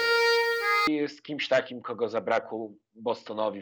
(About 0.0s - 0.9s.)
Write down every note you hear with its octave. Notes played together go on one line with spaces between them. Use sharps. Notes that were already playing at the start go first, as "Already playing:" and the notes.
Already playing: A#4
G#4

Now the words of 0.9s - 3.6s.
jest kimś takim, kogo zabrakło Bostonowi